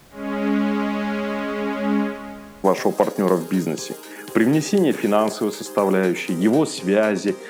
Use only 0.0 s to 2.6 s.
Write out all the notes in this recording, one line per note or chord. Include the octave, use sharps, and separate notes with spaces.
G#3 C#4